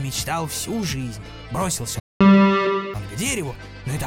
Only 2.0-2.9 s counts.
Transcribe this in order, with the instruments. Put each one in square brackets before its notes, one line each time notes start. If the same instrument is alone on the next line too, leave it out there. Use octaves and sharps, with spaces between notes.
[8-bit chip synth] G3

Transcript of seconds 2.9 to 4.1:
он к дереву, но это